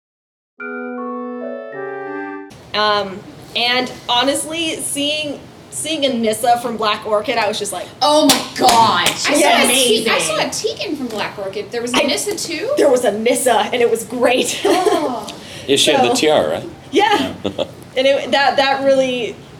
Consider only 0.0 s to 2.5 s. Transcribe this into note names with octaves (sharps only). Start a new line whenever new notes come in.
B3 G#4 F6 F#6 D7
A4 C#6
C#5 D5 E5
C#3 G4 A#6
D4